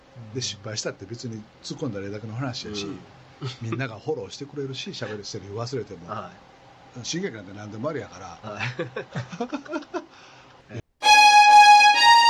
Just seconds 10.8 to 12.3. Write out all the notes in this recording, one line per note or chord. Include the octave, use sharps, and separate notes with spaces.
G#5
G#5
A#5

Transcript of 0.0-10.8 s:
で失敗したって別に突っ込んだらええだけの話やし、うん。みんながフォローしてくれるし喋るセリフ忘れても。は新劇なんて何でもありやから。いはい。